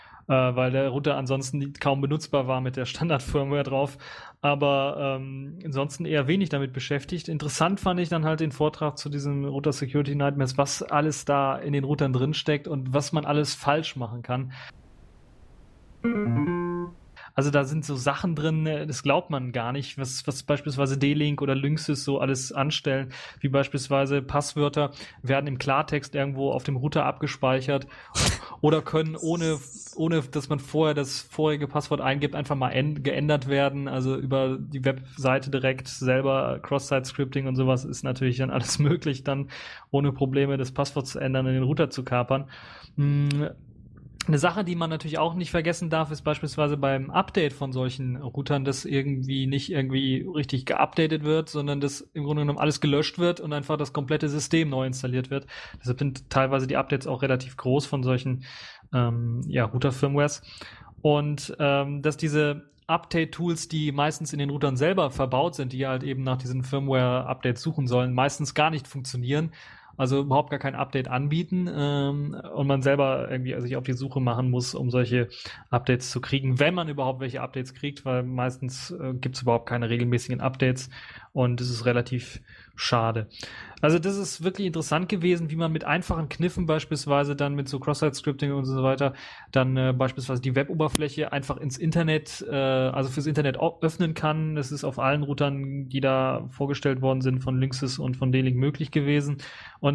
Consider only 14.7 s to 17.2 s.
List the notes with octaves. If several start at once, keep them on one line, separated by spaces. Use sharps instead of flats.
A#3
G#3
A#2
D3
F3